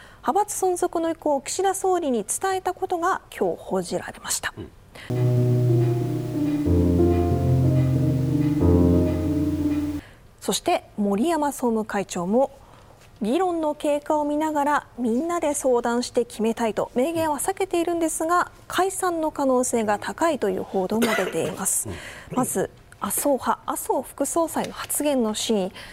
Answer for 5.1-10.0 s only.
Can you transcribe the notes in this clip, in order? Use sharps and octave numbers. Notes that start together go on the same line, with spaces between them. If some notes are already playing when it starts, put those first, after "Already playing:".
Already playing: B2 D#3
B2
F4
D#3
D4
F2
F4
C3
D#4
D#3
D4
F2
D#4
D3
D4